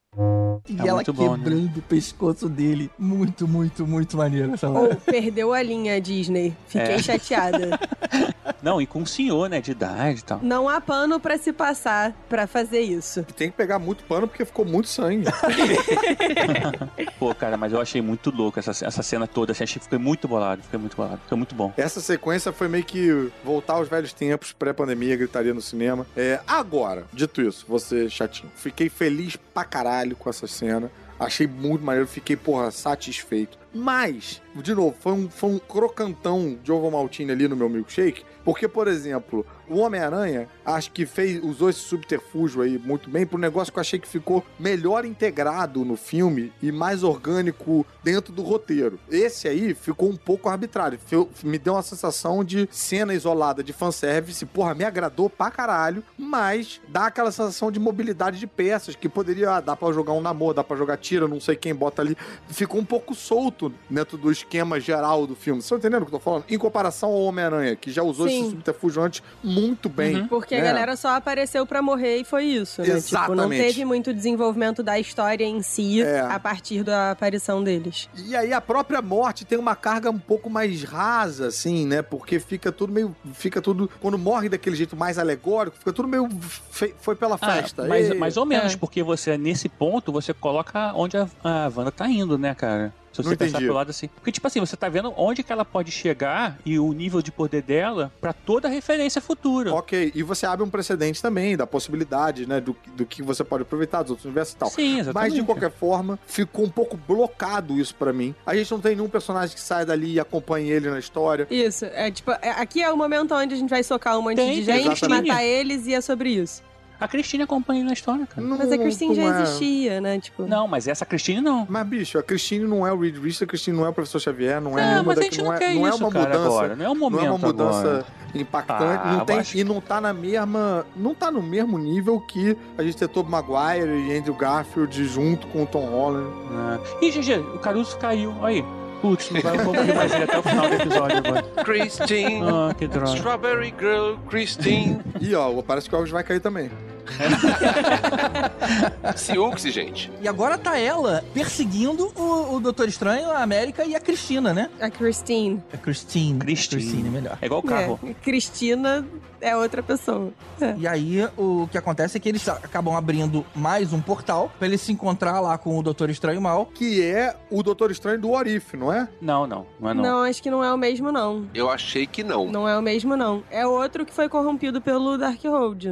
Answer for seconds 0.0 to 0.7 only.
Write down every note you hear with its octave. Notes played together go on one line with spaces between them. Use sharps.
G#2